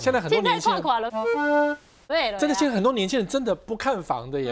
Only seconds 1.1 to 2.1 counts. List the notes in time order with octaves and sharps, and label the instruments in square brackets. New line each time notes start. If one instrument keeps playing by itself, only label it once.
[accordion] A3
A#4
D4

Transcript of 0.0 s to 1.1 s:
现在很多年轻人